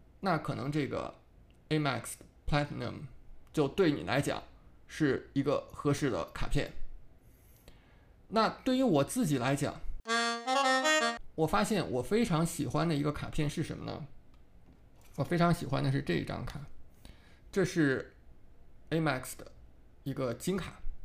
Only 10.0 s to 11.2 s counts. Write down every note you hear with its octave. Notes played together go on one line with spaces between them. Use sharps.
A#3
C4
C#4
C4
D#4
A#3